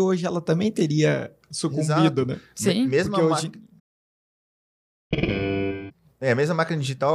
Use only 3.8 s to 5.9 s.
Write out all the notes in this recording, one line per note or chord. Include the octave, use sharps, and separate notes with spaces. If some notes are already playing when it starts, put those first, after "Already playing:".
D#3
D3
E3
G2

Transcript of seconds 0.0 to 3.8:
hoje ela também teria sucumbido, Exato. né? Sim. Mesmo a, hoje...